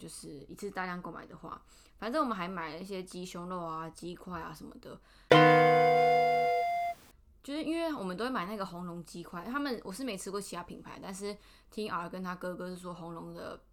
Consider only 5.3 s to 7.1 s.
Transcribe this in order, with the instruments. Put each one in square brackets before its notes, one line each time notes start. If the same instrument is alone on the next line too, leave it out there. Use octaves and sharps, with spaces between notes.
[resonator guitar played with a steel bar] D#3 B3 [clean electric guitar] B4 C6 [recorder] F5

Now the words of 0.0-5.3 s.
就是一次大量购买的话，反正我们还买了一些鸡胸肉啊、鸡块啊什么的，